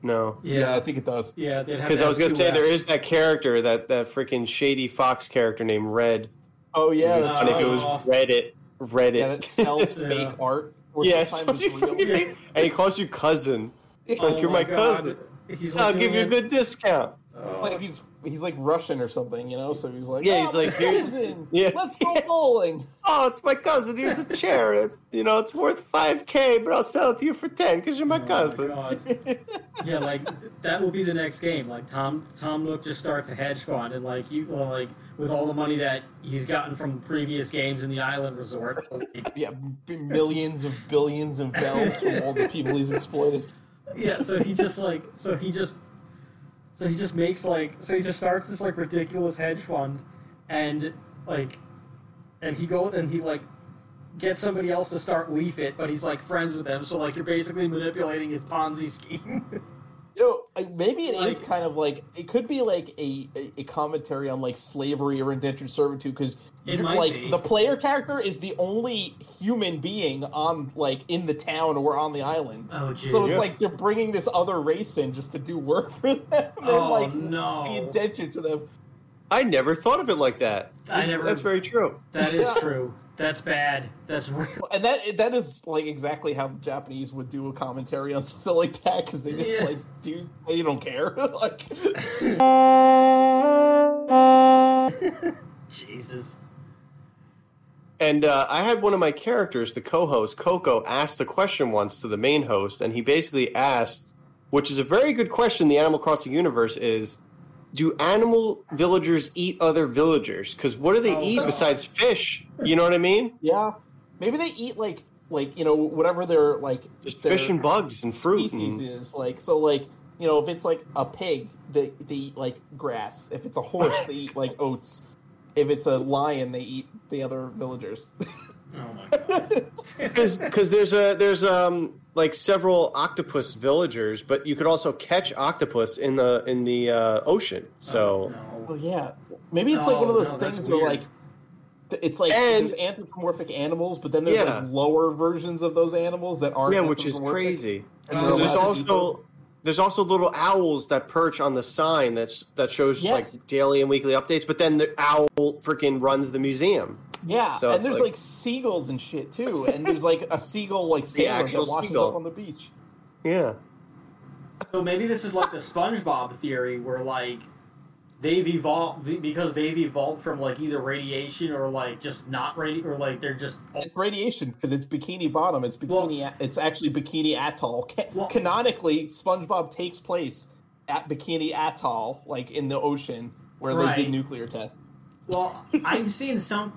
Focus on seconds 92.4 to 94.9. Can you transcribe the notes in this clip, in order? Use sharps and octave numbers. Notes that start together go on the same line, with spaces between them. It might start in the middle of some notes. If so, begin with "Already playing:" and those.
Already playing: C4
D4
C4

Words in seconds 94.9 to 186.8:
Jesus. And uh, I had one of my characters, the co-host Coco, asked a question once to the main host, and he basically asked, which is a very good question. The Animal Crossing universe is, do animal villagers eat other villagers? Because what do they Oh, eat God. besides fish? You know what I mean? yeah maybe they eat like like you know whatever their like Just their fish and bugs and fruit. species And, is like so like you know if it's like a pig they they eat like grass if it's a horse they eat like oats if it's a lion they eat the other villagers Oh my god. because there's a there's um like several octopus villagers, but you could also catch octopus in the in the uh, ocean. So oh yeah maybe it's like one of those no, things where weird. like it's like And- there's anthropomorphic animals but then there's Yeah. like lower versions of those animals that aren't yeah, which is crazy. And Because they're there's allowed to do also there's also little owls that perch on the sign that's that shows Yes. like daily and weekly updates. But then the owl freaking runs the museum. Yeah, So and there's like- like, seagulls and shit too, and there's like a seagull like sailor actual that washes seagull. up on the beach. Yeah. So maybe this is like the SpongeBob theory, where like they've evolved because they've evolved from like either radiation or like just not radi or like they're just It's radiation because it's Bikini Bottom. It's Bikini. it's actually Bikini Atoll. Ca- canonically, SpongeBob takes place at Bikini Atoll, like in the ocean where they did nuclear tests. Well, I've seen some.